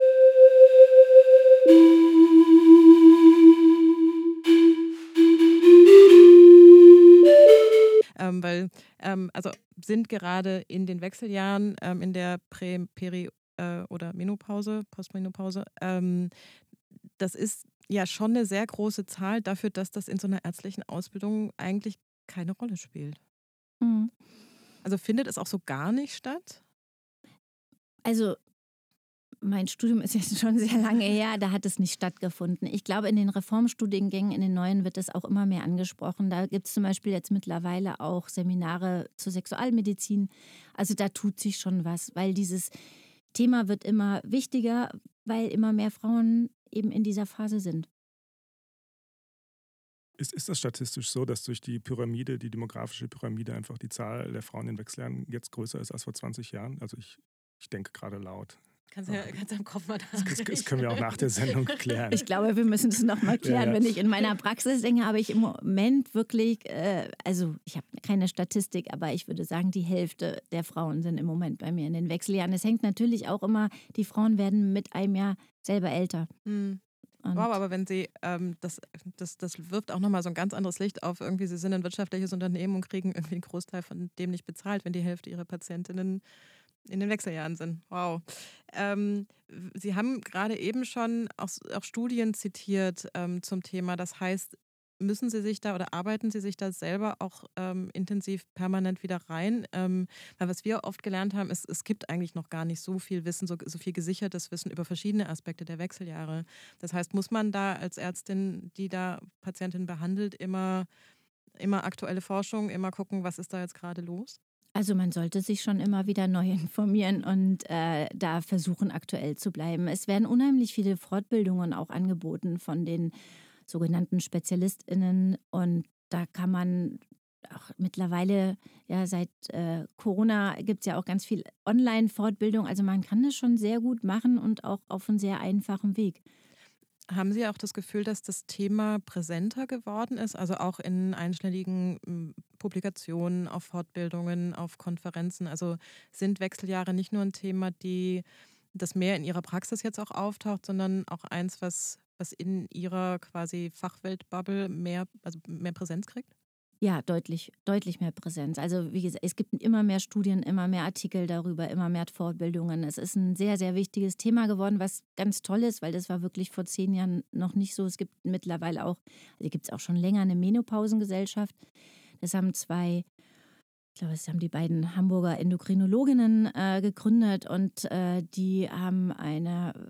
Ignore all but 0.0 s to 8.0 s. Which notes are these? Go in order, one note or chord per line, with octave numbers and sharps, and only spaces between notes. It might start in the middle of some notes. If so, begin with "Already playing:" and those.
Already playing: C5
E4
E4
E4
E4
F4
G4
F4
D5
A4
A4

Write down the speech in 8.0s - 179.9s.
ähm, weil ähm, also sind gerade in den Wechseljahren ähm, in der Prä, Peri äh, oder Menopause, Postmenopause. Ähm, das ist ja schon eine sehr große Zahl dafür, dass das in so einer ärztlichen Ausbildung eigentlich keine Rolle spielt. Mhm. Also findet es auch so gar nicht statt? Also mein Studium ist jetzt schon sehr lange her, da hat es nicht stattgefunden. Ich glaube, in den Reformstudiengängen, in den neuen, wird es auch immer mehr angesprochen. Da gibt es zum Beispiel jetzt mittlerweile auch Seminare zur Sexualmedizin. Also da tut sich schon was, weil dieses Thema wird immer wichtiger, weil immer mehr Frauen eben in dieser Phase sind. Ist, ist das statistisch so, dass durch die Pyramide, die demografische Pyramide, einfach die Zahl der Frauen in Wechseljahren jetzt größer ist als vor 20 Jahren? Also ich, ich denke gerade laut. Kannst du ja, kannst im Kopf mal das, das, das können wir auch nach der Sendung klären. Ich glaube, wir müssen es nochmal klären. Ja, ja. Wenn ich in meiner Praxis denke, habe ich im Moment wirklich, äh, also ich habe keine Statistik, aber ich würde sagen, die Hälfte der Frauen sind im Moment bei mir in den Wechseljahren. Es hängt natürlich auch immer, die Frauen werden mit einem Jahr selber älter. Mhm. Wow, aber wenn Sie, ähm, das, das, das wirft auch nochmal so ein ganz anderes Licht auf, irgendwie Sie sind ein wirtschaftliches Unternehmen und kriegen irgendwie einen Großteil von dem nicht bezahlt, wenn die Hälfte Ihrer Patientinnen in den Wechseljahren sind. Wow. Ähm, Sie haben gerade eben schon auch, auch Studien zitiert ähm, zum Thema. Das heißt, müssen Sie sich da oder arbeiten Sie sich da selber auch ähm, intensiv permanent wieder rein? Ähm, weil was wir oft gelernt haben, ist, es gibt eigentlich noch gar nicht so viel Wissen, so, so viel gesichertes Wissen über verschiedene Aspekte der Wechseljahre. Das heißt, muss man da als Ärztin, die da Patientinnen behandelt, immer, immer aktuelle Forschung, immer gucken, was ist da jetzt gerade los? Also man sollte sich schon immer wieder neu informieren und äh, da versuchen, aktuell zu bleiben. Es werden unheimlich viele Fortbildungen auch angeboten von den sogenannten Spezialistinnen und da kann man auch mittlerweile, ja, seit äh, Corona gibt es ja auch ganz viel Online-Fortbildung. Also man kann das schon sehr gut machen und auch auf einem sehr einfachen Weg. Haben Sie auch das Gefühl, dass das Thema präsenter geworden ist, also auch in einschnelligen hm, Publikationen, auf Fortbildungen, auf Konferenzen? Also sind Wechseljahre nicht nur ein Thema, die das mehr in Ihrer Praxis jetzt auch auftaucht, sondern auch eins, was, was in Ihrer quasi Fachweltbubble mehr, also mehr Präsenz kriegt? Ja, deutlich, deutlich mehr Präsenz. Also wie gesagt, es gibt immer mehr Studien, immer mehr Artikel darüber, immer mehr Fortbildungen. Es ist ein sehr, sehr wichtiges Thema geworden, was ganz toll ist, weil das war wirklich vor zehn Jahren noch nicht so. Es gibt mittlerweile auch, also gibt es auch schon länger eine Menopausengesellschaft. Das haben zwei, ich glaube, das haben die beiden Hamburger Endokrinologinnen äh, gegründet und äh, die haben eine